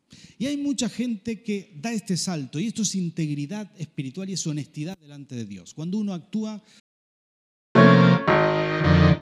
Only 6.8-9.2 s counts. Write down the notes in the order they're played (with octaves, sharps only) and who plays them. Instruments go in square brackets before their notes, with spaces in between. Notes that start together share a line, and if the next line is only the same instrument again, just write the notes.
[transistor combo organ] C3 F3 A#3 [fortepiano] A3 C#4 C#5
[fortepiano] G#1 [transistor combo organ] D#3
[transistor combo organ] F2 D3 D#3